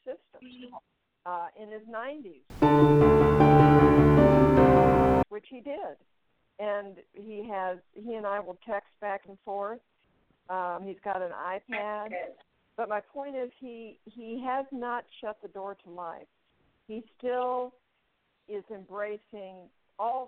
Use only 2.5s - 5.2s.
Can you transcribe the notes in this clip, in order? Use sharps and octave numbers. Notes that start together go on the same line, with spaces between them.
D3 A5
D3
D2
D2
D3 G5
D3
D2
D2
C3 D5
C3
C2 C5
C2
C3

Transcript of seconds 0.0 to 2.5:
system uh, in his 90s,